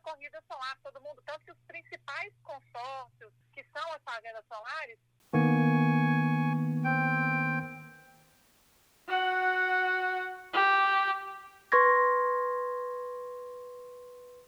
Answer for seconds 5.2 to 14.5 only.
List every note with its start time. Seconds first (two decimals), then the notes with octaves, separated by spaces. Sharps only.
5.33 D#3 A#3 B3 G#5 C#6
6.84 C4 G5
9.08 F#4 F#5
10.53 G4
11.72 B4 C6 C#6 G#6 A#6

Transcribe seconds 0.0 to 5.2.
corrida solar, todo mundo, tanto que os principais consórcios, que são as fazendas solares,